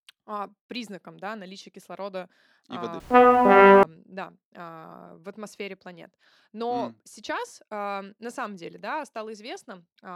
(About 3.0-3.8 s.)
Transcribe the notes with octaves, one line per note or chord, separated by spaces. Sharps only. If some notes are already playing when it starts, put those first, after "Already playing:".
B3
G3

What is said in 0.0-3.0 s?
а, признакам, да, наличия кислорода, И воды.